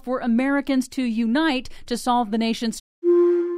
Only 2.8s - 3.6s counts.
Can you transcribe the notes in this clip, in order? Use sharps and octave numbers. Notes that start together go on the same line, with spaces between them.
F4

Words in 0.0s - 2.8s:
for Americans to unite to solve the nation's